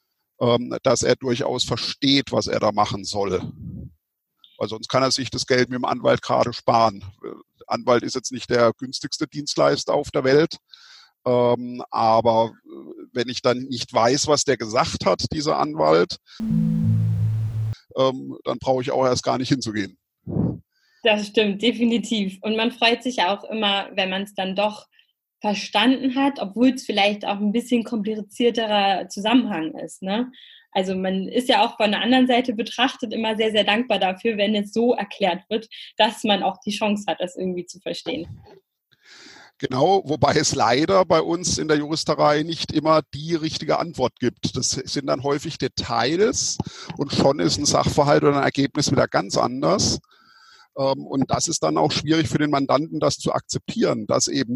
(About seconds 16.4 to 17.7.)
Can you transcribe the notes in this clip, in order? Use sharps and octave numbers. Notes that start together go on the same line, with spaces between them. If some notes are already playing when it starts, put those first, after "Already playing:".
Already playing: A3
E3
A2
A2
A2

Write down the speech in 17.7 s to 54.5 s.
ähm, dann brauche ich auch erst gar nicht hinzugehen. Das stimmt, definitiv. Und man freut sich auch immer, wenn man es dann doch verstanden hat, obwohl es vielleicht auch ein bisschen komplizierterer Zusammenhang ist. Ne? Also man ist ja auch von der anderen Seite betrachtet immer sehr, sehr dankbar dafür, wenn es so erklärt wird, dass man auch die Chance hat, das irgendwie zu verstehen. Genau, wobei es leider bei uns in der Juristerei nicht immer die richtige Antwort gibt. Das sind dann häufig Details und schon ist ein Sachverhalt oder ein Ergebnis wieder ganz anders. Ähm, und das ist dann auch schwierig für den Mandanten, das zu akzeptieren, dass eben